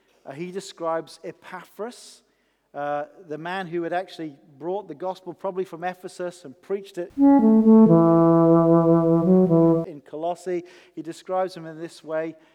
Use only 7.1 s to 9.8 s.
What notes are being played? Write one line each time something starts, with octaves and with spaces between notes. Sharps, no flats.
C#4
A3
A3
E3
F#3
E3